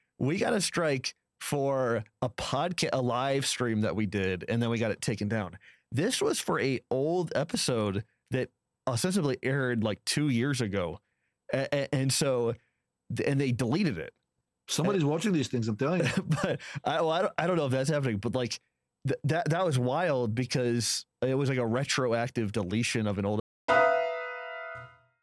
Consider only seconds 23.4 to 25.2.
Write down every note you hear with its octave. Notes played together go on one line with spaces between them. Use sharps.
B4 E5 F5 A#5 D#6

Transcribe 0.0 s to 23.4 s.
we got a strike for a podcast, a live stream that we did, and then we got it taken down. This was for a old episode that ostensibly aired like two years ago, and, and so and they deleted it. Somebody's watching these things. I'm telling you. but I, well, I don't. I don't know if that's happening, but like th- that that was wild because it was like a retroactive deletion of an old